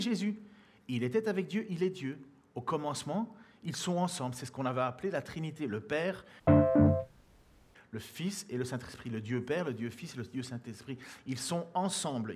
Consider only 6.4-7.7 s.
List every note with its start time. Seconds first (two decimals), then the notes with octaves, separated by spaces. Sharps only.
6.47 F#2 D3 A3 D4 C5 E5
6.75 F#2 D3 A3 D4